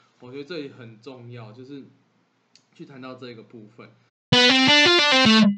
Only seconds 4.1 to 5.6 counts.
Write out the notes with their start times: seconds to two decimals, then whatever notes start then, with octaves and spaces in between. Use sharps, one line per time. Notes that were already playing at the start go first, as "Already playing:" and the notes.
4.33 B3
4.49 C4
4.68 D4
4.85 F4
4.99 D4
5.12 C4
5.26 A3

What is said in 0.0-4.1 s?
我觉得这里很重要，就是去谈到这个部分。